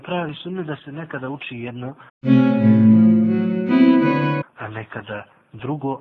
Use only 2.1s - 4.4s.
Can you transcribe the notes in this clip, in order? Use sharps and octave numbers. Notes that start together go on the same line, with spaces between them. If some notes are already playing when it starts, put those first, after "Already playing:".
C3 A3 C#4
A2 A3
F3
F#3
B3 C4 E4
D3 B4 C#5